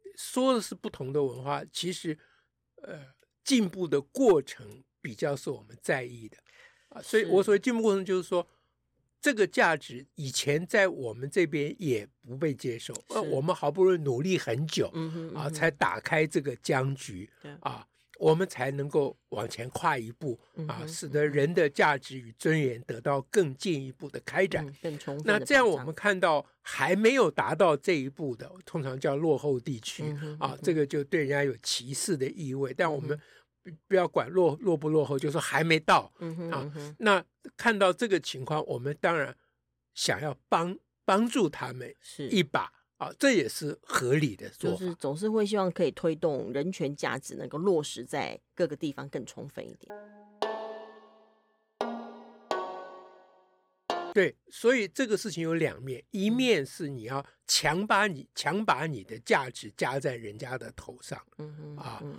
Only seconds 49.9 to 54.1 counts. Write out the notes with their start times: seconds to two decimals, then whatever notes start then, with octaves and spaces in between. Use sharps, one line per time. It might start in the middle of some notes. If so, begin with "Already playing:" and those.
Already playing: G#3
50.42 A3
51.81 A#3
52.51 F#3
53.90 F3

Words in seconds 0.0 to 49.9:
说的是不同的文化，其实呃进步的过程比较是我们在意的。啊，所以我所谓进步过程就是说，这个价值以前在我们这边也不被接受，呃我们好不容易努力很久、嗯嗯啊，才打开这个僵局啊。我们才能够往前跨一步啊，使得人的价值与尊严得到更进一步的开展。更充分。那这样我们看到还没有达到这一步的，通常叫落后地区啊，这个就对人家有歧视的意味。但我们不要管落落不落后，就说还没到啊。那看到这个情况，我们当然想要帮帮助他们一把。啊，这也是合理的，就是总是会希望可以推动人权价值能够落实在各个地方更充分一点。